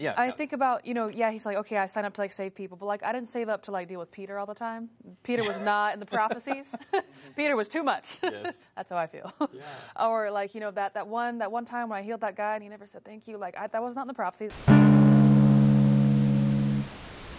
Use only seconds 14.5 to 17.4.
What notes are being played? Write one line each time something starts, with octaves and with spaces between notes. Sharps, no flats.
C#3 G#3 D4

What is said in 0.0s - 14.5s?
Yeah, I think about, you know, yeah, he's like, okay, I signed up to like save people, but like I didn't save up to like deal with Peter all the time. Peter was not in the prophecies. Peter was too much. Yes. That's how I feel. Yeah. or like, you know, that, that one that one time when I healed that guy and he never said thank you, like I, that was not in the prophecies.